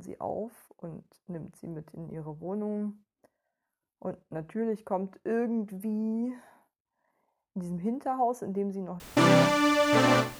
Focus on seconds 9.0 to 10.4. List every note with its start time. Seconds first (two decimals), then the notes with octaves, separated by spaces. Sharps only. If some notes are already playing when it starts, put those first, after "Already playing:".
9.17 C3 E3 G3 D4 D5
9.92 B2 A3 C4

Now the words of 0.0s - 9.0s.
sie auf und nimmt sie mit in ihre Wohnung und natürlich kommt irgendwie in diesem Hinterhaus, in dem sie noch